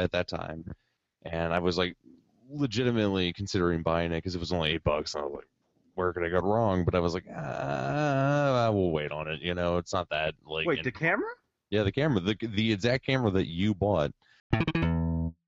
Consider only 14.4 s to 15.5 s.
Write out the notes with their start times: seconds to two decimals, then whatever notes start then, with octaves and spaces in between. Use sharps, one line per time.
14.53 A2
14.60 E3
14.67 D#3
14.75 E3
14.82 E2